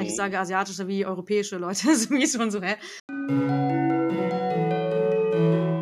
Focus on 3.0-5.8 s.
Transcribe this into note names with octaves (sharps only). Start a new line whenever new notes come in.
C#4
C#3 B4
F#5
E4
B4
F#3 B4
F#5
E3 A4
C#5
F#3 A4
A4
E3 C#5
F#4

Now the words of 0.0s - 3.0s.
wenn ich mhm. sage asiatische wie europäische Leute, sind mir schon so, hä?